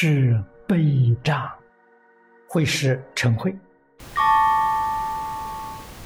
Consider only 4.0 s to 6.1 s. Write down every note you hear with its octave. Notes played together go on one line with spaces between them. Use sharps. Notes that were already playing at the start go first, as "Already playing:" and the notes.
A5 C#6 D6 A#6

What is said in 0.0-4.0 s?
是悲障，会使嗔恚。